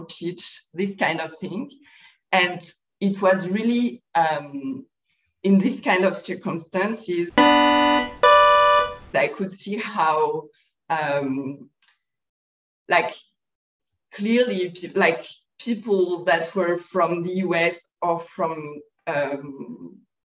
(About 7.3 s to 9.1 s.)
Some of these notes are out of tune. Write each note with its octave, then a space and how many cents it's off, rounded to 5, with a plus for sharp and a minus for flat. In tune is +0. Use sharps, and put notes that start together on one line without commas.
B3 +0 D4 +0 B5 +0
B4 +0 D5 +0